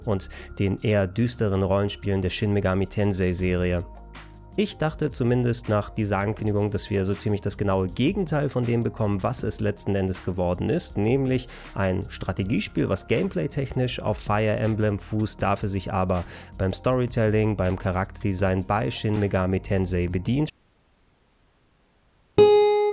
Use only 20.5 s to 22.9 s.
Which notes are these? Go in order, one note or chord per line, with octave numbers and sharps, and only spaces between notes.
G#4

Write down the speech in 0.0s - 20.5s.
und den eher düsteren Rollenspielen der Shin Megami Tensei Serie. Ich dachte zumindest nach dieser Ankündigung, dass wir so ziemlich das genaue Gegenteil von dem bekommen, was es letzten Endes geworden ist, nämlich ein Strategiespiel, was gameplay-technisch auf Fire Emblem fußt, dafür sich aber beim Storytelling, beim Charakterdesign bei Shin Megami Tensei bedient.